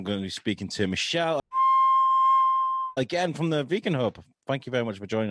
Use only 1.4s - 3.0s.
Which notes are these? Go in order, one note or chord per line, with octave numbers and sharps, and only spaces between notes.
C6